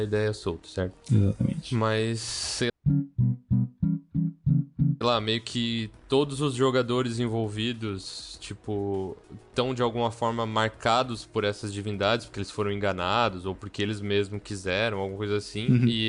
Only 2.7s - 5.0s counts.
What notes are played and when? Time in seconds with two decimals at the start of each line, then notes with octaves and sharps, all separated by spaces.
2.86 D3 F#3 A#3 C#4
3.18 B2 G3 B3
3.51 B2 G3 B3
3.83 E3 G3 C#4
4.15 E3 G3 C#4
4.46 C#3 E3 A#3 C#4
4.79 C#3 E3 A#3 C#4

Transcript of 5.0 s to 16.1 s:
lá, meio que todos os jogadores envolvidos, tipo, estão de alguma forma marcados por essas divindades, porque eles foram enganados, ou porque eles mesmos quiseram, alguma coisa assim. Uhum. E